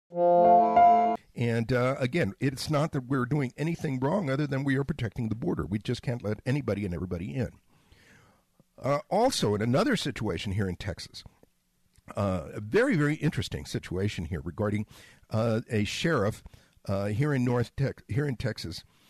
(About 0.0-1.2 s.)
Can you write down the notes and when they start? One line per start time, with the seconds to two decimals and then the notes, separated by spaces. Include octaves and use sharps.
0.13 F3
0.37 A3
0.45 F5
0.60 E4
0.76 F5
0.84 A3